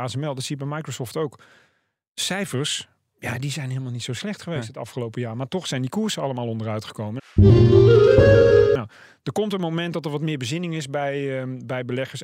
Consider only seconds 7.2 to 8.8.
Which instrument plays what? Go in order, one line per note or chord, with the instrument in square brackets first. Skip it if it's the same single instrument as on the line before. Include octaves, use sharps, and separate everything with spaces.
[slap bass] G#2 [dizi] G4
[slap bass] A#2 [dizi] F4
[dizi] G4
A#4
G#4
C5
[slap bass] G#2 [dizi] C#5
[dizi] A#4
G#4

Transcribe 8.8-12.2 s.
Nou, er komt een moment dat er wat meer bezinning is bij, ehm, bij beleggers.